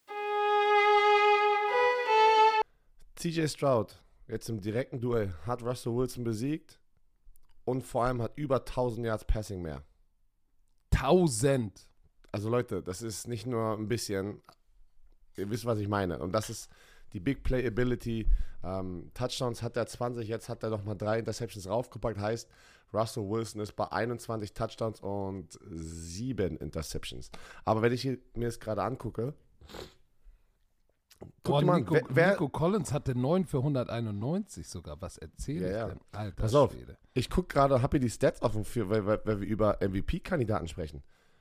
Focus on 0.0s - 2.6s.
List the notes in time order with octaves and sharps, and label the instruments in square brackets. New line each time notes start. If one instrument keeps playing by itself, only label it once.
[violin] G#4
B4
A4